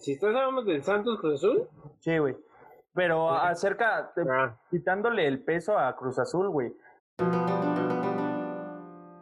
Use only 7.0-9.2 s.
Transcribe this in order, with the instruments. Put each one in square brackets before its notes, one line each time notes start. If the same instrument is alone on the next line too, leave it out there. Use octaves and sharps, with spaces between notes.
[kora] B2 [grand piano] F3
[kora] B3
G3
D4
B2
B3
G3
D4